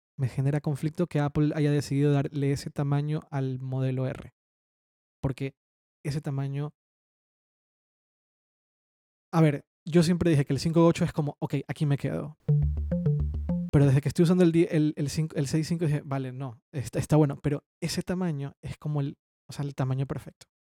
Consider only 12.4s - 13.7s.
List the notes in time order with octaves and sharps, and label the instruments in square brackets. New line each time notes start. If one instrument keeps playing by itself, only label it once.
[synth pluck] D3
D2
D2
F3
D3
D2
D2
F3